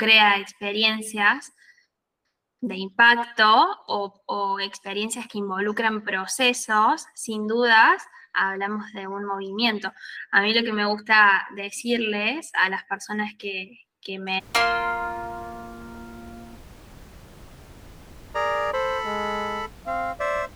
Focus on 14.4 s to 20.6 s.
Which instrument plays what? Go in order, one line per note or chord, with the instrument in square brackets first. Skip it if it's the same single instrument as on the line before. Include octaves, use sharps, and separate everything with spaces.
[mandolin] A#3 F4 C6
[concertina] G#4 A#4 A#5 [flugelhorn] D5
[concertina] A4 B5 [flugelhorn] C5
[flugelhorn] G#3
[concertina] C4 [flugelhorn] F5
[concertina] C5 E5 [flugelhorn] D5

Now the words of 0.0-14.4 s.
crea experiencias, de impacto o, experiencias que involucran procesos, sin dudas, hablamos de un movimiento. A mí lo que me gusta decirles a las personas que, que me